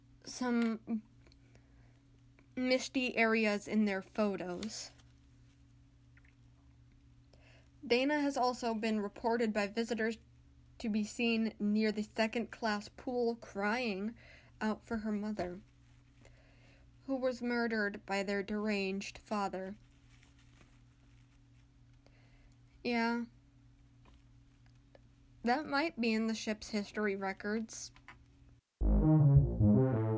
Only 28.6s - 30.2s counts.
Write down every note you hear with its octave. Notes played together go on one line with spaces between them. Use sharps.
G#1
D#3
C#3
A#1
G#2
C3
A2